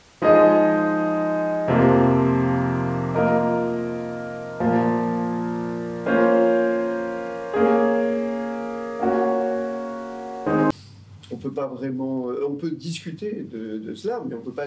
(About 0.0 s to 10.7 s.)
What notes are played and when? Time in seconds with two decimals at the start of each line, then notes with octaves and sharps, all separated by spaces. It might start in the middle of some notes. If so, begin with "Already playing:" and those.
0.22 F3 G#3 D#4 G#4 D#5
1.68 F2 C3 F3 A#3
3.14 A#3 F4 A#4 D#5
4.60 A#2 F3 A#3
6.06 A#3 C#4 F4 C5
7.54 A#3 C#4 G#4
8.99 A#3 C#4 F#4
10.46 D#3 G#3 C4 D#4